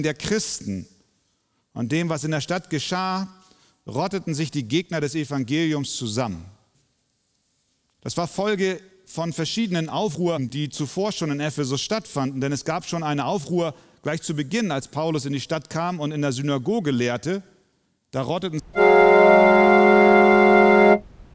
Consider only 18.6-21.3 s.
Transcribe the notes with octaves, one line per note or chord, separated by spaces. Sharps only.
F#3 G#3 F5